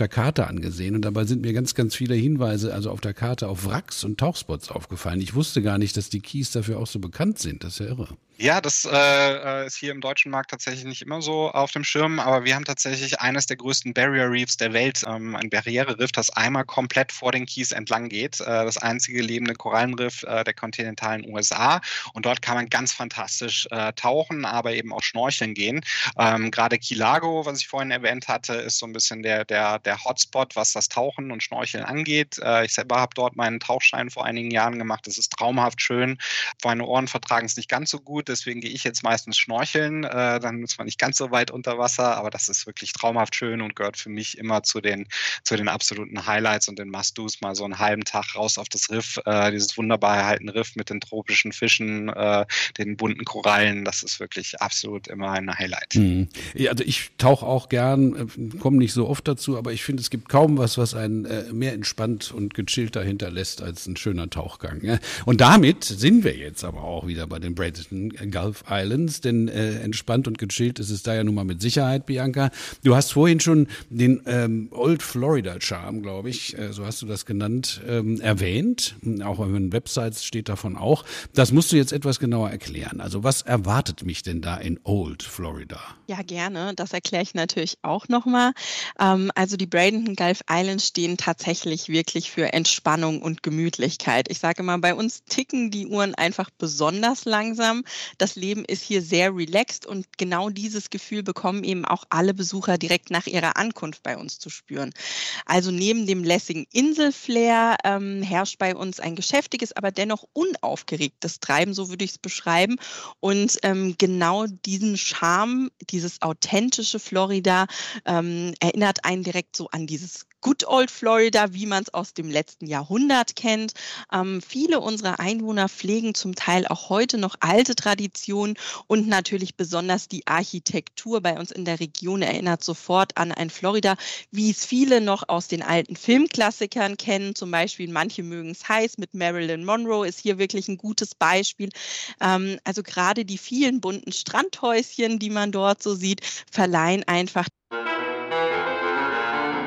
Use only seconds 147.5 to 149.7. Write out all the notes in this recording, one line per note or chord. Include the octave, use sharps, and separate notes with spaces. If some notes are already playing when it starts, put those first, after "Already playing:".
A#2
E4
B2
E3
F2
C5
F2
C#3
A#2
D3
F2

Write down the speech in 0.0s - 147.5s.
der Karte angesehen und dabei sind mir ganz, ganz viele Hinweise, also auf der Karte auf Wracks und Tauchspots aufgefallen. Ich wusste gar nicht, dass die Keys dafür auch so bekannt sind. Das ist ja irre. Ja, das äh, ist hier im deutschen Markt tatsächlich nicht immer so auf dem Schirm, aber wir haben tatsächlich eines der größten Barrier Reefs der Welt, ähm, ein Barriereriff, das einmal komplett vor den Kies entlang geht. Äh, das einzige lebende Korallenriff äh, der kontinentalen USA. Und dort kann man ganz fantastisch äh, tauchen, aber eben auch schnorcheln gehen. Ähm, Gerade Kilago, was ich vorhin erwähnt hatte, ist so ein bisschen der, der, der Hotspot, was das Tauchen und Schnorcheln angeht. Äh, ich selber habe dort meinen Tauchschein vor einigen Jahren gemacht. Es ist traumhaft schön. Meine Ohren vertragen es nicht ganz so deswegen gehe ich jetzt meistens schnorcheln. Äh, dann ist man nicht ganz so weit unter Wasser, aber das ist wirklich traumhaft schön und gehört für mich immer zu den, zu den absoluten Highlights und den Must-Dos. Mal so einen halben Tag raus auf das Riff, äh, dieses wunderbar erhaltene Riff mit den tropischen Fischen, äh, den bunten Korallen. Das ist wirklich absolut immer ein Highlight. Mhm. Also ich tauche auch gern, äh, komme nicht so oft dazu, aber ich finde, es gibt kaum was, was einen äh, mehr entspannt und gechillt dahinter lässt als ein schöner Tauchgang. Und damit sind wir jetzt aber auch wieder bei den Bradenton Gulf Islands, denn äh, entspannt und gechillt ist es da ja nun mal mit Sicherheit, Bianca. Du hast vorhin schon den ähm, Old Florida Charm, glaube ich, äh, so hast du das genannt, ähm, erwähnt. Auch auf den Websites steht davon auch. Das musst du jetzt etwas genauer erklären. Also was erwartet mich denn da in Old Florida? Ja, gerne. Das erkläre ich natürlich auch nochmal. Ähm, also die Bradenton Gulf Islands stehen tatsächlich wirklich für Entspannung und Gemütlichkeit. Ich sage immer, bei uns ticken die Uhren einfach besonders langsam. Das Leben ist hier sehr relaxed und genau dieses Gefühl bekommen eben auch alle Besucher direkt nach ihrer Ankunft bei uns zu spüren. Also neben dem lässigen Inselflair ähm, herrscht bei uns ein geschäftiges, aber dennoch unaufgeregtes Treiben, so würde ich es beschreiben. Und ähm, genau diesen Charme, dieses authentische Florida ähm, erinnert einen direkt so an dieses Good Old Florida, wie man es aus dem letzten Jahrhundert kennt. Ähm, viele unserer Einwohner pflegen zum Teil auch heute noch alte Traditionen und natürlich besonders die Architektur bei uns in der Region erinnert sofort an ein Florida, wie es viele noch aus den alten Filmklassikern kennen. Zum Beispiel manche mögen es heiß mit Marilyn Monroe ist hier wirklich ein gutes Beispiel. Ähm, also gerade die vielen bunten Strandhäuschen, die man dort so sieht, verleihen einfach